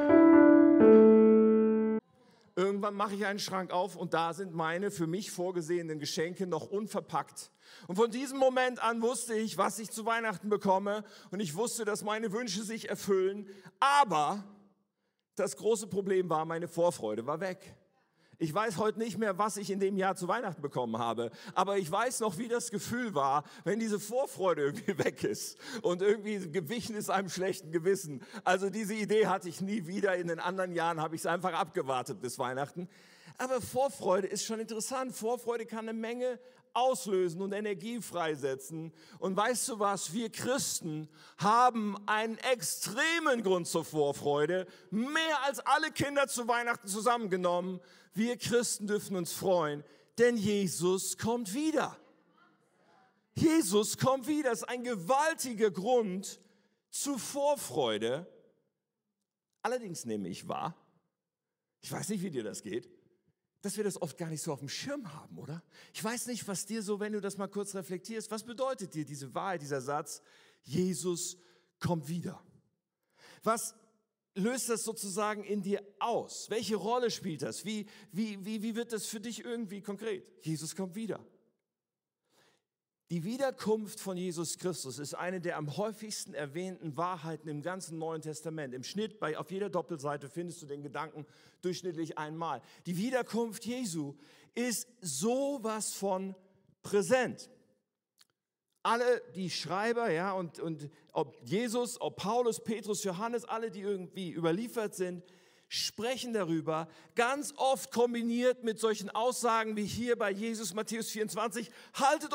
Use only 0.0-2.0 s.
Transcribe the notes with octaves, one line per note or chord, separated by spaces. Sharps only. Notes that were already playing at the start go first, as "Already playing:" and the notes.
Already playing: D4
E4
D4
A3